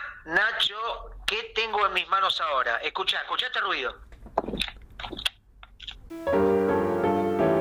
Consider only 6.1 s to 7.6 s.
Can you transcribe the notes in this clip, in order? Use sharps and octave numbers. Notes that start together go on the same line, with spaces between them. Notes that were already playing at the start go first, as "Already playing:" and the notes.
Already playing: E4
C#5
G2 G4 A#4
F3 C#4 A4 C#5
G2 F4 A4
E3 A3 C#4 E4 G4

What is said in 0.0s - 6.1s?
Nacho, qué tengo en mis manos ahora. Escucha, escucha este ruido.